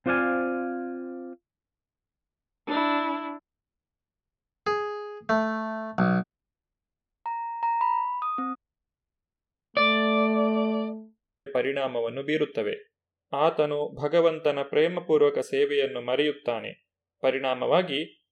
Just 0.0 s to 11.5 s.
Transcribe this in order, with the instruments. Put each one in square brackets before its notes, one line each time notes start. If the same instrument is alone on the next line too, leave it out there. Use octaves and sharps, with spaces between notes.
[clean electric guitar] C4 F4 C5 D5 F5 G#5
[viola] D4 E4
[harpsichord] G#4
A3
B1
[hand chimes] A#5
A#5
B5
D#6
C4
[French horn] A3 [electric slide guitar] D5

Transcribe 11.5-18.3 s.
ಪರಿಣಾಮವನ್ನು ಬೀರುತ್ತವೆ. ಆತನು ಭಗವಂತನ ಪ್ರೇಮಪೂರ್ವಕ ಸೇವೆಯನ್ನು ಮರೆಯುತ್ತಾನೆ. ಪರಿಣಾಮವಾಗಿ